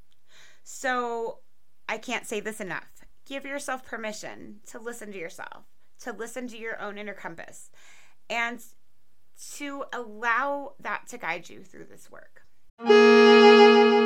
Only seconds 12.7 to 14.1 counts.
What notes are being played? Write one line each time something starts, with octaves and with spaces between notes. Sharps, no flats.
A#3 G#4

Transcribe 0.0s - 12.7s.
So I can't say this enough. Give yourself permission to listen to yourself, to listen to your own inner compass, and to allow that to guide you through this work.